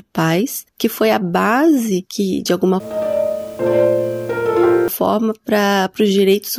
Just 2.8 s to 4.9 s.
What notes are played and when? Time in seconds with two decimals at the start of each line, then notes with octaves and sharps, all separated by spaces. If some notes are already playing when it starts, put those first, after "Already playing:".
Already playing: A2 A3 D#5
2.91 D#5
3.02 D5
3.13 D#5
3.59 A#2 A3 C5
3.66 D5
3.73 C5
4.29 A#4
4.46 A4
4.56 F4
4.63 G4